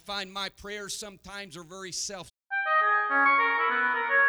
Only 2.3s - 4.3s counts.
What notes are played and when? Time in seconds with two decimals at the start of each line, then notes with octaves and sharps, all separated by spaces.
2.52 G5
2.66 D#5
2.82 G#4
3.10 C#4
3.25 C#6
3.39 A#4
3.59 E4
3.70 B3
3.94 A#4
4.10 C#5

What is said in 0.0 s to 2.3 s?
find my prayers sometimes are very self